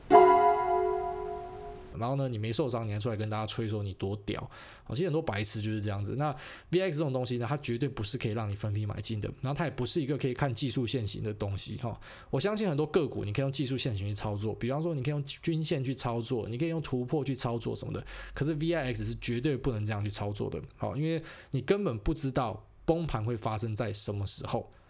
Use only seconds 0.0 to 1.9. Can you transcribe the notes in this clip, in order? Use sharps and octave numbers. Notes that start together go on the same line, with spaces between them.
F#4 G#4 F5 B5